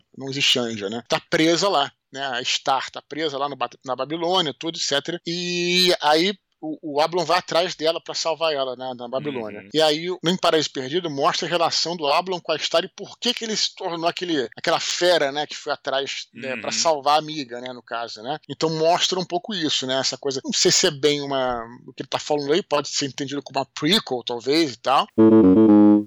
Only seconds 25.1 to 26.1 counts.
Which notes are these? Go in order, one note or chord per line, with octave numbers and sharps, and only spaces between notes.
A2
A2
F#2
A2
G#2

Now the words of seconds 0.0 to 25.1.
Não existe anja, né? Tá presa lá né, a Star tá presa lá no, na Babilônia, tudo, etc. E aí o, o Ablon vai atrás dela para salvar ela né, na Babilônia. Uhum. E aí, no Paraíso Perdido, mostra a relação do Ablon com a Star e por que, que ele se tornou aquele, aquela fera, né, que foi atrás né, uhum. para salvar a amiga, né, no caso, né. Então mostra um pouco isso, né, essa coisa. Não sei se é bem uma. O que ele tá falando aí pode ser entendido como uma prequel, talvez e tal,